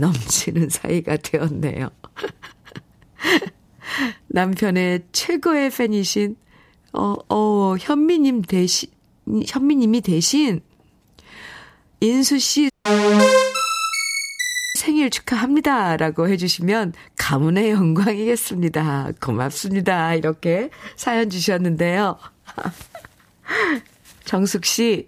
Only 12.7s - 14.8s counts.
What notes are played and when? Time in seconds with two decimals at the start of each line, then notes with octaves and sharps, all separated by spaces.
12.85 G#3
13.19 C5
13.54 E6
13.93 C#7
14.39 B6